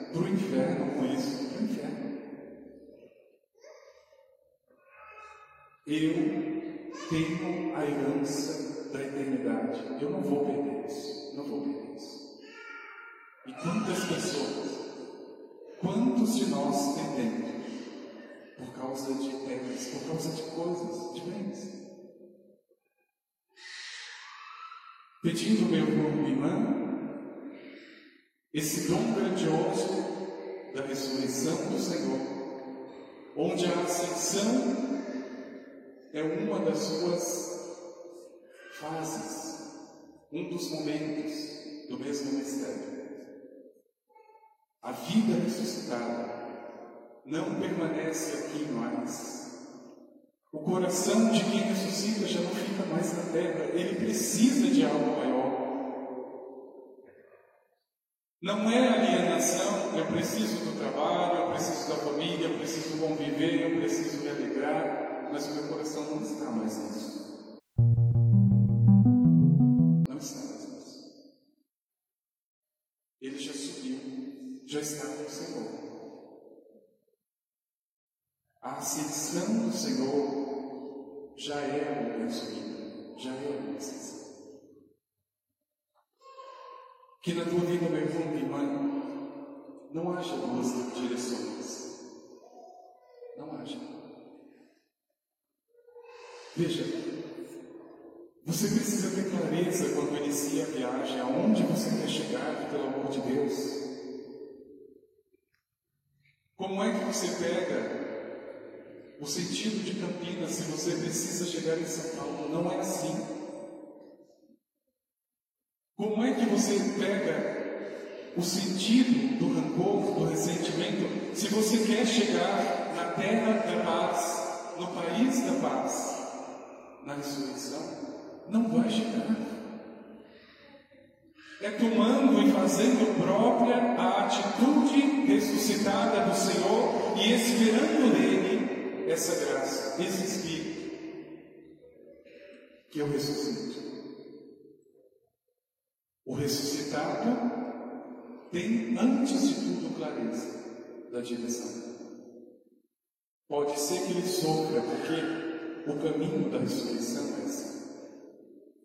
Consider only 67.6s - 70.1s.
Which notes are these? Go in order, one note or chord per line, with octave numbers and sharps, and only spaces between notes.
A#2
A#2
A#2
G3
A#2
A#2
G3
B3
E3
C#3
B3
E3